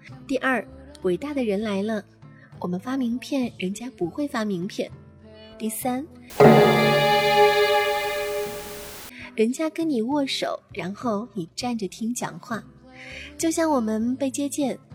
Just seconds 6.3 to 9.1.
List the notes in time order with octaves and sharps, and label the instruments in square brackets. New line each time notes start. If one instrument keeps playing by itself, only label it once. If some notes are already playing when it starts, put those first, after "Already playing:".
[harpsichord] D2 C#3 [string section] G#4 D5